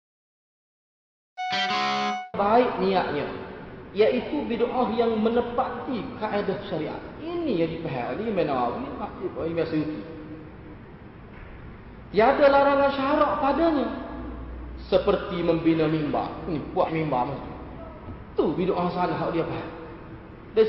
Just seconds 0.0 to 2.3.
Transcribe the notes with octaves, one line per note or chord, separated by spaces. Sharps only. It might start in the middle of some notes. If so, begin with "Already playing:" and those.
F#5
G3 G4
G#3 C#5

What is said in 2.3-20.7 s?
baik niatnya. Iaitu bid'ah yang menepati kaedah syariat. Ini yang dipahami Nawawi Habib Imam Suyuti tiada larangan syarak padanya. Seperti membina mimbar. Ini buat mimbar macam tu. Bid'ah salah dia faham. Dari